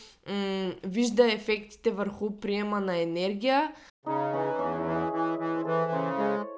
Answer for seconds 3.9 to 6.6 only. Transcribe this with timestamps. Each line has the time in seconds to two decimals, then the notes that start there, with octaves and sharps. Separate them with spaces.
4.06 C#3 D#4
4.33 E3 C#4
4.59 E2 C#4
4.78 E4
4.86 E3
4.95 G#4
5.12 E3
5.39 E3
5.56 C5
5.65 E3 A4
5.91 C#3 C5
6.18 G#3 C#5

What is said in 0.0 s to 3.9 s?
м- вижда ефектите върху приема на енергия,